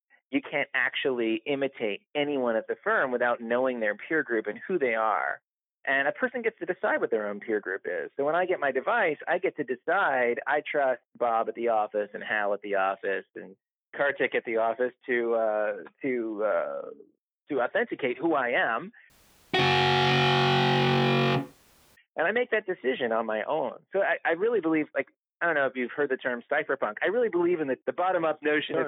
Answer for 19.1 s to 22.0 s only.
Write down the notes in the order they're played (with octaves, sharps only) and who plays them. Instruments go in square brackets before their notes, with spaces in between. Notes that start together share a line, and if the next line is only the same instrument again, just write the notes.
[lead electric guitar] C#3 F#4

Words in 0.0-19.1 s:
You can't actually imitate anyone at the firm without knowing their peer group and who they are. And a person gets to decide what their own peer group is. So when I get my device, I get to decide I trust Bob at the office and Hal at the office and Kartik at the office to uh, to uh, to authenticate who I am,